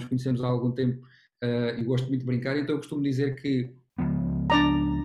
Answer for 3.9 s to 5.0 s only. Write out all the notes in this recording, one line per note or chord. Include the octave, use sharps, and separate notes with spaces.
C#2 F3 B3
D4 D5 A#5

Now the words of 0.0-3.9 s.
conhecemos há algum tempo uh, e gosto muito de brincar, então eu costumo dizer que